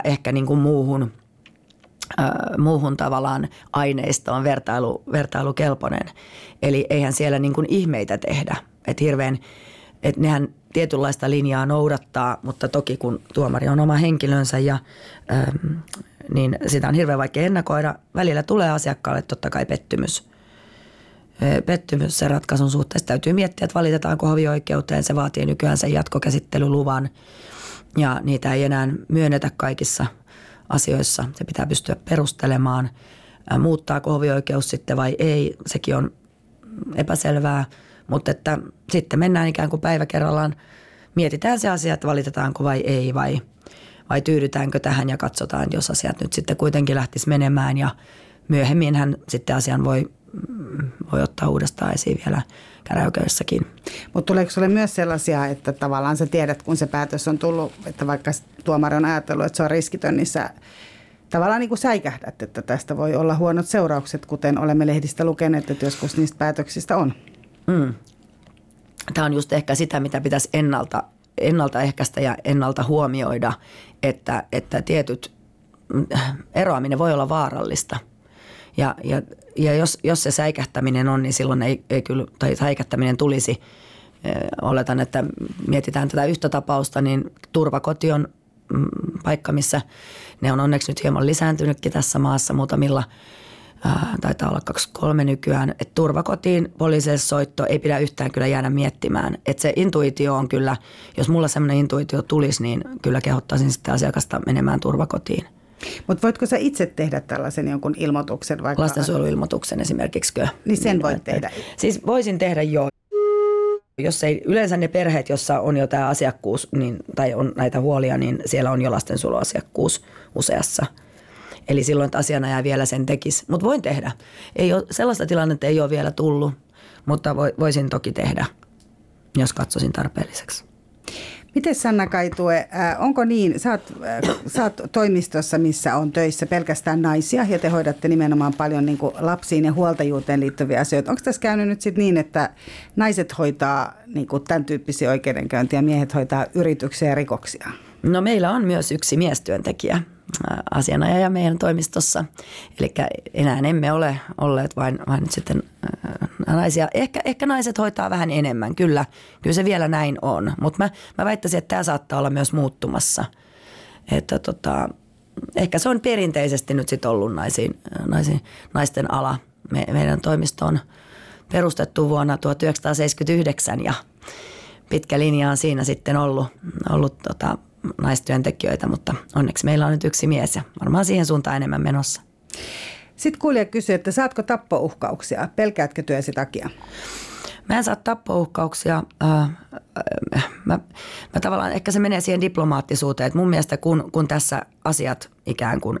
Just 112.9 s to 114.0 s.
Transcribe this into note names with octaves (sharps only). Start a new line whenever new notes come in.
G#4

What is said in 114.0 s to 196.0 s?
jos ei yleensä ne perheet, jossa on jo tämä asiakkuus niin, tai on näitä huolia, niin siellä on jo lastensuojeluasiakkuus useassa– Eli silloin, että asianajaja vielä sen tekisi. Mutta voin tehdä. Ei ole, sellaista tilannetta ei ole vielä tullut, mutta voisin toki tehdä, jos katsoisin tarpeelliseksi. Miten Sanna Kaitue, äh, onko niin, sä oot, äh, sä oot toimistossa, missä on töissä pelkästään naisia ja te hoidatte nimenomaan paljon niin kuin lapsiin ja huoltajuuteen liittyviä asioita. Onko tässä käynyt nyt sitten niin, että naiset hoitaa niin kuin tämän tyyppisiä oikeudenkäyntiä ja miehet hoitaa yrityksiä ja rikoksia? No meillä on myös yksi miestyöntekijä asianajaja meidän toimistossa. Eli enää emme ole olleet vain, vain nyt sitten naisia. Ehkä, ehkä naiset hoitaa vähän enemmän, kyllä. Kyllä se vielä näin on. Mutta mä, mä väittäisin, että tämä saattaa olla myös muuttumassa. Että tota, ehkä se on perinteisesti nyt sitten ollut naisiin, naisiin, naisten ala. Me, meidän toimisto on perustettu vuonna 1979 ja pitkä linja on siinä sitten ollut, ollut tota, naistyöntekijöitä, mutta onneksi meillä on nyt yksi mies ja varmaan siihen suuntaan enemmän menossa. Sitten kuulija kysyy, että saatko tappouhkauksia? Pelkäätkö työsi takia? Mä en saa tappouhkauksia. Mä, mä tavallaan, ehkä se menee siihen diplomaattisuuteen, että mun mielestä kun, kun tässä asiat ikään kuin